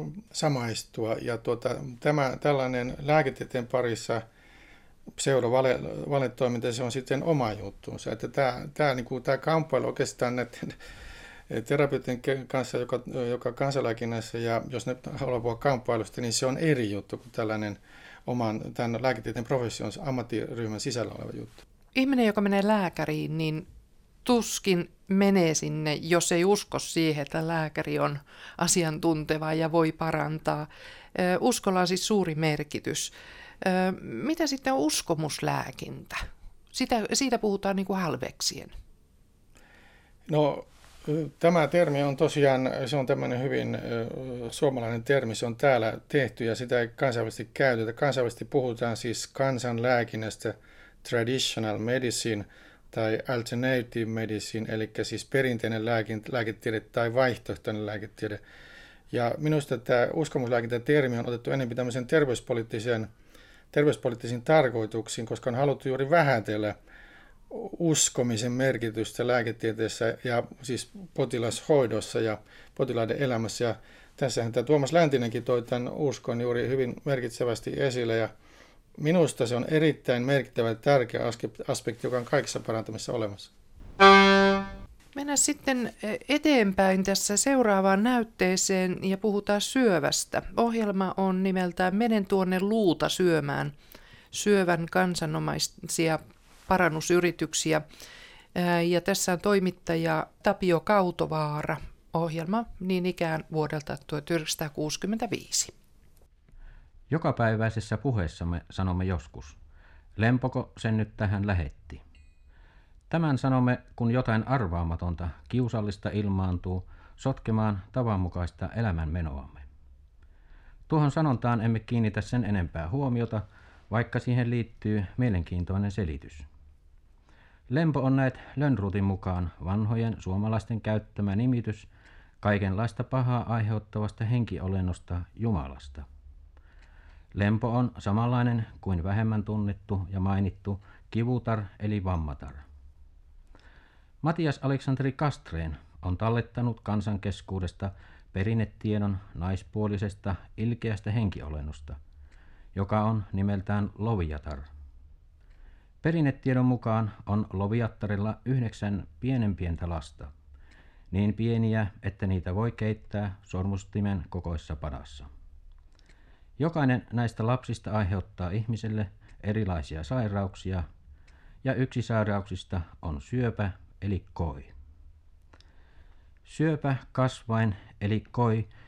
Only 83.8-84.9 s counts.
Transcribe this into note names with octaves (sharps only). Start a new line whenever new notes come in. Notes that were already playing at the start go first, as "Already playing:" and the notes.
G3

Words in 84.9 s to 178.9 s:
Mennään sitten eteenpäin tässä seuraavaan näytteeseen ja puhutaan syövästä. Ohjelma on nimeltään Menen tuonne luuta syömään syövän kansanomaisia parannusyrityksiä. Ja tässä on toimittaja Tapio Kautovaara, ohjelma niin ikään vuodelta 1965. Jokapäiväisessä puheessamme sanomme joskus, lempoko sen nyt tähän lähetti. Tämän sanomme, kun jotain arvaamatonta, kiusallista ilmaantuu sotkemaan tavanmukaista elämänmenoamme. Tuohon sanontaan emme kiinnitä sen enempää huomiota, vaikka siihen liittyy mielenkiintoinen selitys. Lempo on näet Lönnrutin mukaan vanhojen suomalaisten käyttämä nimitys kaikenlaista pahaa aiheuttavasta henkiolennosta Jumalasta. Lempo on samanlainen kuin vähemmän tunnettu ja mainittu kivutar eli vammatar. Matias Aleksanteri Kastreen on tallettanut kansankeskuudesta perinnetiedon naispuolisesta ilkeästä henkiolennosta, joka on nimeltään Loviatar– Perinnetiedon mukaan on Loviattarilla yhdeksän pienenpientä lasta. Niin pieniä, että niitä voi keittää sormustimen kokoissa padassa. Jokainen näistä lapsista aiheuttaa ihmiselle erilaisia sairauksia, ja yksi sairauksista on syöpä eli koi. Syöpä, kasvain eli koi